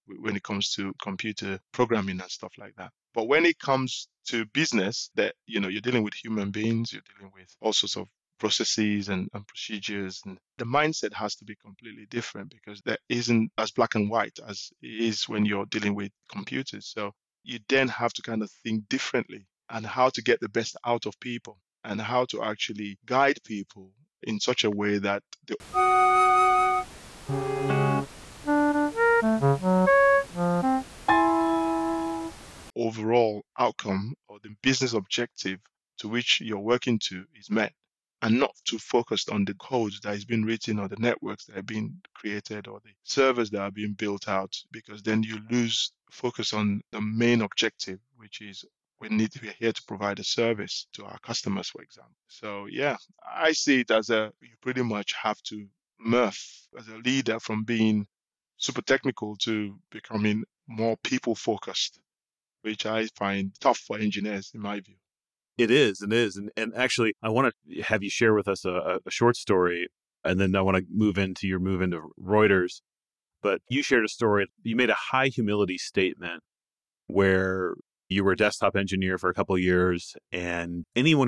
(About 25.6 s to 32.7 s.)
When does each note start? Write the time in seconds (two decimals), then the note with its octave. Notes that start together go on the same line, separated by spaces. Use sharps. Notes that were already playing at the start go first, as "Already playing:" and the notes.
25.74 F#4 F#5 D#6
27.29 C#3 G4 G#4
27.70 G#3 C#4 F#4
28.47 D4
28.74 D4
28.94 A#4
29.23 A3
29.41 C#3
29.60 F#3
29.87 C#5
30.32 F3
30.63 C4
31.08 E4 G#5 C6 A6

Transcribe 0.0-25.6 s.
When it comes to computer programming and stuff like that. But when it comes to business, that, you know, you're dealing with human beings, you're dealing with all sorts of processes and, and procedures and the mindset has to be completely different because that isn't as black and white as it is when you're dealing with computers so you then have to kind of think differently and how to get the best out of people and how to actually guide people in such a way that the